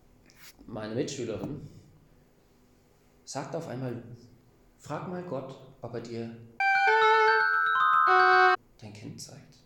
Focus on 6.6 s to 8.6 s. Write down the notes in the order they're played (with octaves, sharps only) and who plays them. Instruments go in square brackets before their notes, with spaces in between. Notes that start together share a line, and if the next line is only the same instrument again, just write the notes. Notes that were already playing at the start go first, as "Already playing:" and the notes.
Already playing: [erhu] G5
[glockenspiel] F#6
[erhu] A4 [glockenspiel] F#6
[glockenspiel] E6
F#6
G6
F#6
E6
E6
C6
D#6
E6
[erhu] F#4 [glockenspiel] F#6
[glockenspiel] G6
G6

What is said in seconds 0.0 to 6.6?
Meine Mitschülerin sagt auf einmal, frag mal Gott, ob er dir